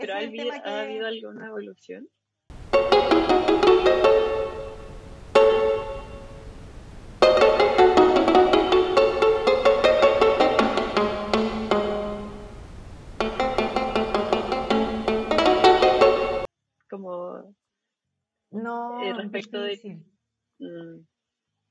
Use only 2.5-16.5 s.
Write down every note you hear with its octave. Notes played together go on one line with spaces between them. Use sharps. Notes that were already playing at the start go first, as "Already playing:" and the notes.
A4 C#5
G#4 C5
E4 G#4
D#4 F#4
E4 G#4
G#4
F#4 A4
C5 D#5
A4 C#5
A4 C#5
C5 D#5
D#5
A4 C#5
G#4 C5
F#4 A4
D#4 F#4
C#4 E4
E4
D#4 F#4
E4 G#4
F#4 A4
A4 C#5
A4 C#5
G#4 C5
A4 C#5
C5 D#5
A4 C#5
A4 C#5
C4 D#4
A3 C#4
A3
G#3
A3
G#3
A3
C4
A3
C4
A3
G#3
A3
C4
A3 C#4
A3
D#4
E4
D#4 F#4
F#4 A4
C5 D#5
A4 C#5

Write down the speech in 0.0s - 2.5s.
¿Pero ha, habido, alguna evolución?